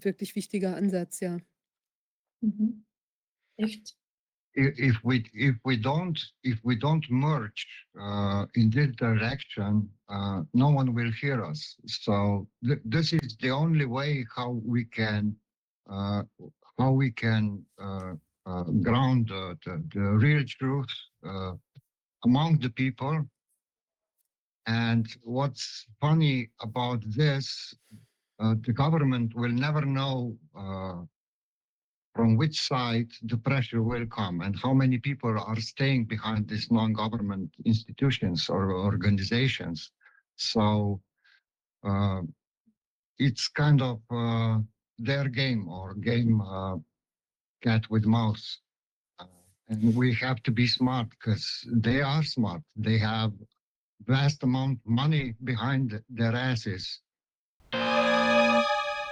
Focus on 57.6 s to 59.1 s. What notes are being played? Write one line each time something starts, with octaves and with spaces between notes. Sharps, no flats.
A#3 C5 D5 G#5 D#6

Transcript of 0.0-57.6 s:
wirklich wichtiger Ansatz, ja. Mhm. Echt? If we if we don't if we don't merge uh, in this direction, uh, no one will hear us. So th this is the only way how we can uh, how we can uh, uh, ground the, the, real truth uh, among the people. And what's funny about this, the government will never know from which side the pressure will come and how many people are staying behind these non-government institutions or organizations. So uh, it's kind of uh, their game or game uh, cat with mouse. Uh, and we have to be smart because they are smart. They have vast amount of money behind their asses.